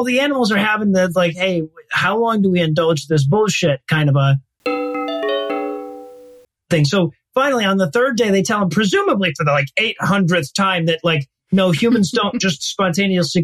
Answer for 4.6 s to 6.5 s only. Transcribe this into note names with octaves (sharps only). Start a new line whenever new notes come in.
D4 B4
D4
E5
G#4
C#5
D4 B4